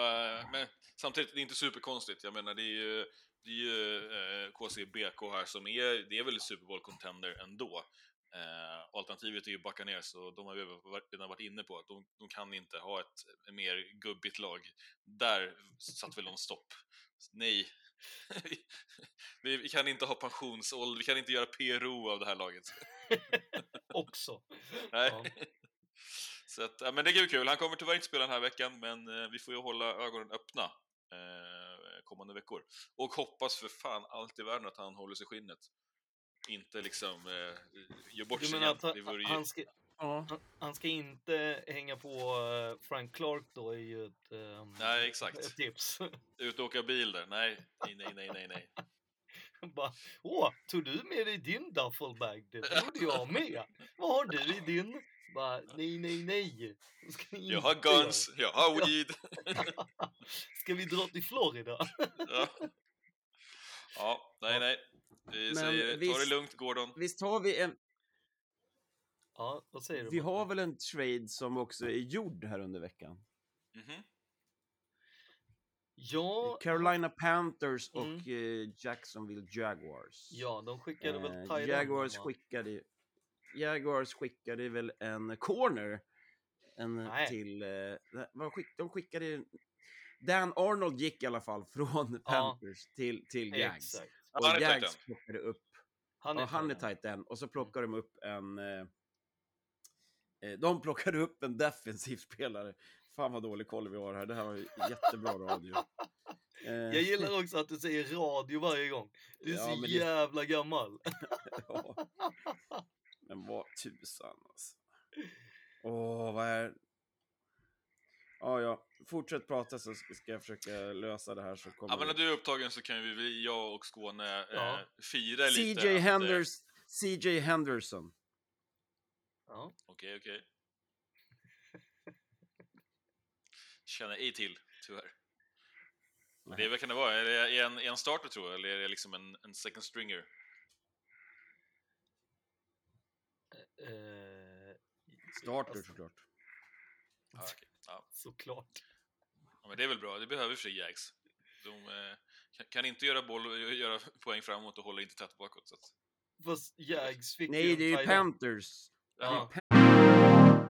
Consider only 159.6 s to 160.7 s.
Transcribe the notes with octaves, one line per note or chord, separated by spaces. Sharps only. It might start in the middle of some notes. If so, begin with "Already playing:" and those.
A#2 D#3 F3 G3 A#3 C4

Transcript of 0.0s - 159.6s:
eh, men samtidigt det är inte superkonstigt. Jag menar det är ju, det är ju eh, KCBK här som är, det är väl Super Bowl contender ändå. Eh, alternativet är ju Buccaneers och de har vi redan varit inne på att de, de kan inte ha ett, mer gubbigt lag. Där satt väl någon stopp. Nej, vi, kan inte ha pensionsålder, vi kan inte göra PRO av det här laget. också. Nej. Ja. Så att, men det är ju kul. Han kommer tyvärr inte spela den här veckan, men eh, vi får ju hålla ögonen öppna kommande veckor. Och hoppas för fan allt i världen att han håller sig i skinnet. Inte liksom eh, gör bort Du sig igen. han, vore ju... han, ska, Ja. han, ska inte hänga på eh, Frank Clark då är ju ett, ehm, Nej, exakt. ett tips. Ut och åka bil där. Nej, nej, nej, nej, nej. Bara, åh, tog du med dig din duffelbag? Det trodde jag med. Vad har du i din? Bara, nej, nej, nej. Ska ni Jag har guns, jag har weed. göra. Ska vi dra till Florida? Ja, ja nej, nej. Vi Men säger ta det visst- lugnt, Gordon. Visst har vi en, Ja, vad säger du? vi har väl en trade som också är gjord här under veckan? Mhm. Ja, Carolina Panthers och Mm. eh, Jacksonville Jaguars. ja, de skickade väl Eh, Jaguars skickade Jaguars skickade väl en corner en Nej. till... Eh, de skickade... Dan Arnold gick i alla fall från Panthers till, till Jags. Exakt. Och Han Jags plockade upp... Han ja, är, han är tight end. Och så plockade de upp en... Eh, eh, de plockade upp en defensiv spelare. Fan vad dålig koll vi har här. Det här var ju jättebra radio. Eh, Jag gillar också att du säger radio varje gång. Du är Ja, så det- jävla gammal. Ja. Men vad tusan alltså. Åh, vad är... Ja, ja. Fortsätt prata så ska jag försöka lösa det här så kommer Ja, men när du är upptagen så kan ju vi, jag och Skåne, eh, Ja. fira lite. CJ att, eh, Henders, CJ Henderson. Ja. Okej, okej. Känner ej till, tyvärr. Men det, är- vad kan det vara? Är det en, en starter tror jag, eller är det liksom en, en second stringer? Eh, Starter alltså, såklart. Ja, okej. ja. Såklart. ja, men det är väl bra. Det behöver för sig Jags. De eh, kan, kan inte göra, boll, göra poäng framåt och hålla inte tätt bakåt. Så att, Fast Jags fick Nej, det är ju tight Panthers. Det